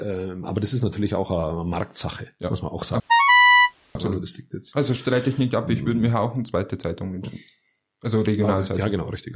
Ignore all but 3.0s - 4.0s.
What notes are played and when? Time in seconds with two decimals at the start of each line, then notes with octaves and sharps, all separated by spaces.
3.11 A#5
3.19 C#6
3.28 B5